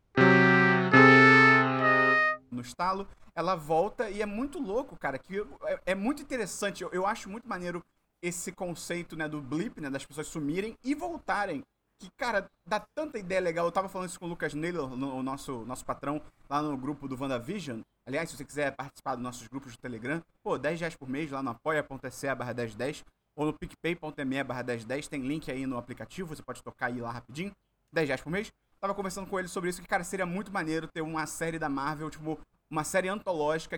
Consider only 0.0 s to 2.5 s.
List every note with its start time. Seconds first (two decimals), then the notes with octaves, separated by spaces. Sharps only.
0.17 C3 F#3 G4
0.93 C3 C4 G#4 A4
1.82 D#5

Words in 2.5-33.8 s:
no estalo. Ela volta e é muito louco, cara, que é, é muito interessante. Eu, eu acho muito maneiro esse conceito, né, do blip, né, das pessoas sumirem e voltarem. Que, cara, dá tanta ideia legal. Eu tava falando isso com o Lucas Naylor, o nosso, nosso patrão, lá no grupo do WandaVision. Aliás, se você quiser participar dos nossos grupos do Telegram, pô, 10 reais por mês lá no apoia.se barra 1010 ou no picpay.me barra 1010, tem link aí no aplicativo, você pode tocar aí lá rapidinho, 10 reais por mês. Tava conversando com ele sobre isso, que, cara, seria muito maneiro ter uma série da Marvel, tipo, uma série antológica